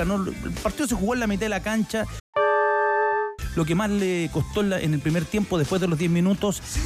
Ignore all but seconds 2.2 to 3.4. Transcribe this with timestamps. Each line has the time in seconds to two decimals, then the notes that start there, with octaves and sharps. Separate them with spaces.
2.36 G#4 D5 A5 D6 G6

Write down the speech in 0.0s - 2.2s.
no- el partido se jugó en la mitad de la cancha.